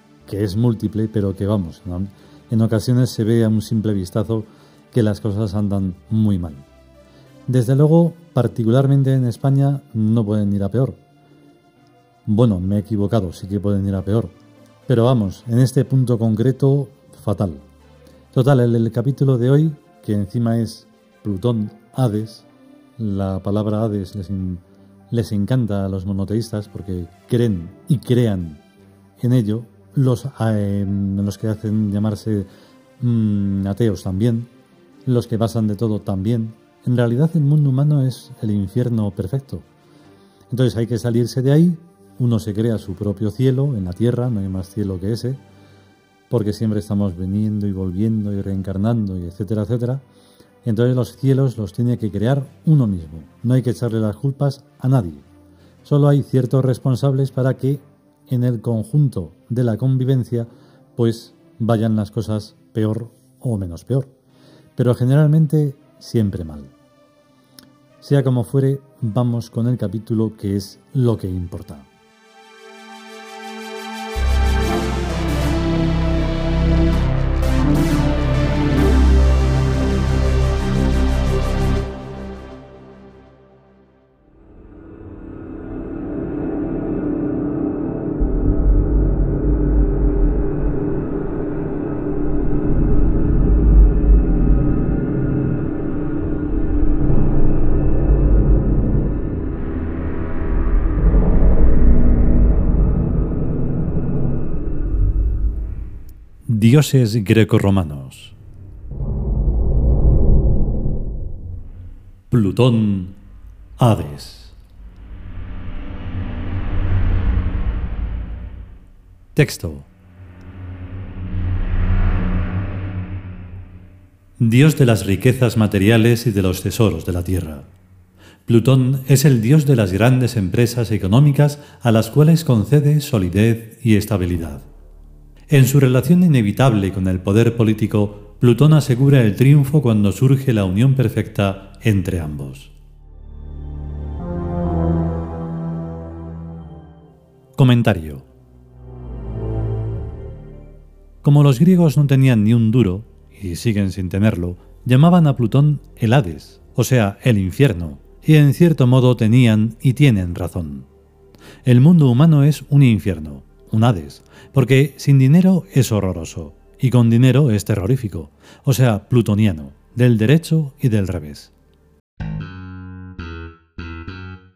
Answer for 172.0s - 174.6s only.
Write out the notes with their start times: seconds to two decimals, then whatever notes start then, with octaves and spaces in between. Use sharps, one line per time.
172.20 G#1 G#2
172.40 F#2
173.19 E2
173.78 E2
174.07 F#2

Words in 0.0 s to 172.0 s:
que es múltiple, pero que vamos, en ocasiones se ve a un simple vistazo que las cosas andan muy mal. Desde luego, particularmente en España, no pueden ir a peor. Bueno, me he equivocado, sí que pueden ir a peor. Pero vamos, en este punto concreto, fatal. Total, el, capítulo de hoy, que encima es Plutón, Hades, la palabra Hades les encanta a los monoteístas porque creen y crean en ello, los, eh, los que hacen llamarse mm, ateos también, los que pasan de todo también. En realidad el mundo humano es el infierno perfecto. Entonces hay que salirse de ahí, uno se crea su propio cielo en la tierra, no hay más cielo que ese, porque siempre estamos viniendo y volviendo y reencarnando y etcétera, etcétera. Entonces los cielos los tiene que crear uno mismo, no hay que echarle las culpas a nadie. Solo hay ciertos responsables para que en el conjunto de la convivencia, pues vayan las cosas peor o menos peor. Pero generalmente siempre mal. Sea como fuere, vamos con el capítulo que es lo que importa. Dioses grecorromanos. Plutón, Hades. Texto. Dios de las riquezas materiales y de los tesoros de la tierra. Plutón es el dios de las grandes empresas económicas a las cuales concede solidez y estabilidad. En su relación inevitable con el poder político, Plutón asegura el triunfo cuando surge la unión perfecta entre ambos. Comentario. Como los griegos no tenían ni un duro, y siguen sin tenerlo, llamaban a Plutón el Hades, o sea, el infierno, y en cierto modo tenían y tienen razón. El mundo humano es un infierno, un Hades, porque sin dinero es horroroso y con dinero es terrorífico, o sea, plutoniano, del derecho y del revés.